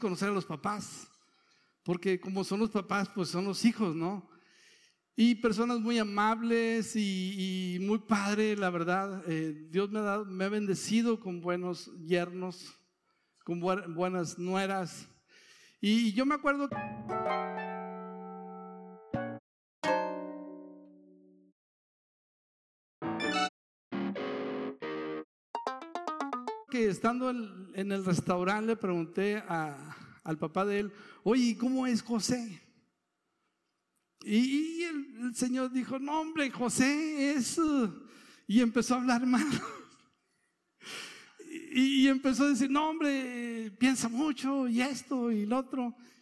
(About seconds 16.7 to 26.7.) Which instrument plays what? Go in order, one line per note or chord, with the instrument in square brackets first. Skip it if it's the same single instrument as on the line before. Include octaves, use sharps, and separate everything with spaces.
[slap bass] C2 A2 G#3 [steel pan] D5 G#5
[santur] F#4 A4 E5
[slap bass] F#3 [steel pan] D#5 C6 [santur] F#5 G5
[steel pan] A5
[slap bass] A#2 A#3 D4 [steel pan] C#5 F#5
[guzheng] F#3 D4 [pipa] D#4 C5
[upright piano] A1 E2 A2
[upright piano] B1 D4 D7 [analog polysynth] A6
[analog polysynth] F#5 E6 F#6
[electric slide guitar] G3 A#3 C#4 F4
C4 F#4 G#4 B4 C#5
D#4 G4 A#4
[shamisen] A#5
C4
E4
F4
D#4
C#4
B3
A4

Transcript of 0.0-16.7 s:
conocer a los papás. Porque como son los papás, pues son los hijos, ¿no? Y personas muy amables y, muy padre, la verdad. Eh, Dios me ha, dado, me ha bendecido con buenos yernos, con buenas nueras. Y yo me acuerdo